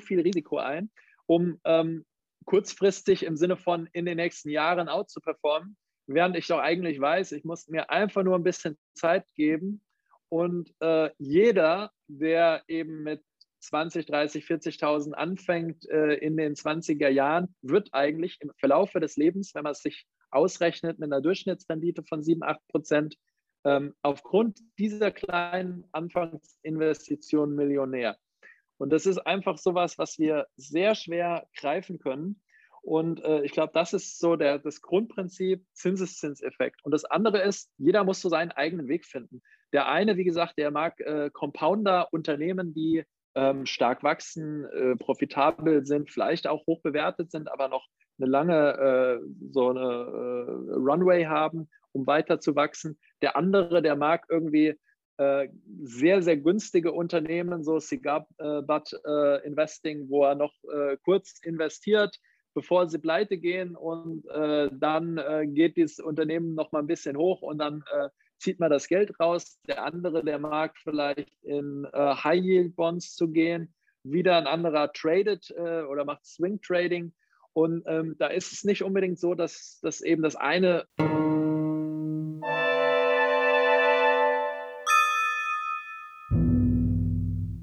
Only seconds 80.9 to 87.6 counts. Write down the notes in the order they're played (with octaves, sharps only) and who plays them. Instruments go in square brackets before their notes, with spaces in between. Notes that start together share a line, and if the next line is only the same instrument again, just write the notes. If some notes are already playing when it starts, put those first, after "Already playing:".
[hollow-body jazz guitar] D#3
[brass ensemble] C4 B4 D5 E5 A5
[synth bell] D#6 E6 A6 D#7
[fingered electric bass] A#1 G2 E3 B3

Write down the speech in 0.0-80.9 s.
viel Risiko ein um ähm, kurzfristig im Sinne von in den nächsten Jahren out zu performen, während ich doch eigentlich weiß, ich muss mir einfach nur ein bisschen Zeit geben und äh, jeder, der eben mit 20, 30, 40.000 anfängt äh, in den 20er Jahren, wird eigentlich im Verlaufe des Lebens, wenn man es sich ausrechnet mit einer Durchschnittsrendite von 7, 8 Prozent, ähm, aufgrund dieser kleinen Anfangsinvestition Millionär. Und das ist einfach sowas, was wir sehr schwer greifen können. Und äh, ich glaube, das ist so der, das Grundprinzip Zinseszinseffekt. Und das andere ist, jeder muss so seinen eigenen Weg finden. Der eine, wie gesagt, der mag äh, Compounder, Unternehmen, die ähm, stark wachsen, äh, profitabel sind, vielleicht auch hoch bewertet sind, aber noch eine lange äh, so eine äh, Runway haben, um weiter zu wachsen. Der andere, der mag irgendwie äh, sehr, sehr günstige Unternehmen, so Cigar äh, Butt äh, Investing, wo er noch kurz investiert, bevor sie pleite gehen und dann geht dieses Unternehmen noch mal ein bisschen hoch und dann zieht man das Geld raus. Der andere, der mag vielleicht in High Yield Bonds zu gehen, wieder ein anderer tradet oder macht Swing Trading und ähm, da ist es nicht unbedingt so, dass, dass eben das eine,